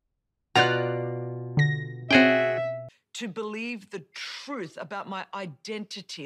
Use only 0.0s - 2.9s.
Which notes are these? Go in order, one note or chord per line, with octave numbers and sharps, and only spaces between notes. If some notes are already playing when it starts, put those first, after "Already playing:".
B2 F4 D5 F#5 A#5 F#6
D3 A#6
C4 C#4 F#4 G#4 E5 G5